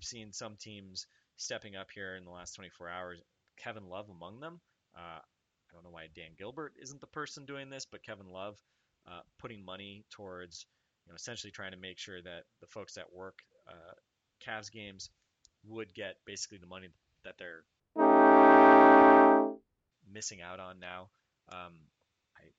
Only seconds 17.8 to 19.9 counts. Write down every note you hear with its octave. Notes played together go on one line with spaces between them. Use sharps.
A3 C#4 D#4 G4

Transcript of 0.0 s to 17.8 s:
seen some teams stepping up here in the last 24 hours. Kevin Love among them. Uh, I don't know why Dan Gilbert isn't the person doing this, but Kevin Love uh, putting money towards, you know, essentially trying to make sure that the folks that work uh, Cavs games would get basically the money that they're